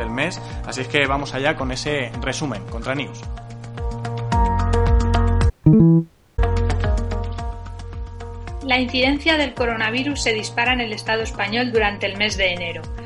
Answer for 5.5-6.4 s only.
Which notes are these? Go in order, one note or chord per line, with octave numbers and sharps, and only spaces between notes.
D#3
A3
E3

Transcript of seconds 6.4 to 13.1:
La incidencia del coronavirus se dispara en el Estado español durante el mes de enero.